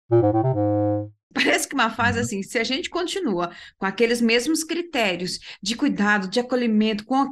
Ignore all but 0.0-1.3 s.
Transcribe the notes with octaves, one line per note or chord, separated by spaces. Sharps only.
A#2
G#2
A2
C3
G#2